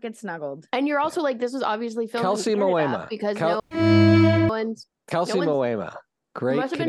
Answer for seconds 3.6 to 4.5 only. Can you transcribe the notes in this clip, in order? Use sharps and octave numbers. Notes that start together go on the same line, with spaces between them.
G#2 E4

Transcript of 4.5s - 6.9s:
one's Kelcey one's- Mawema. It must have been